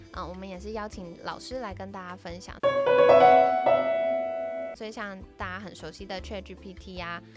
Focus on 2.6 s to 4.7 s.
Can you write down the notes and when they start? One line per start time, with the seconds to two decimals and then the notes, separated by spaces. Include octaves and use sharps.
2.63 C#5
2.86 B4
2.98 C#5
3.09 E5
3.20 F#5
3.66 E5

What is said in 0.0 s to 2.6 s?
嗯，我们也是邀请老师来跟大家分享。